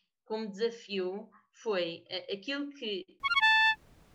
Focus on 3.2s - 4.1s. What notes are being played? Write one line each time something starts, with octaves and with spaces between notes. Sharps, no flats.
C#6
F6
C#6
A5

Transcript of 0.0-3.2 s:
como desafio foi uh, aquilo que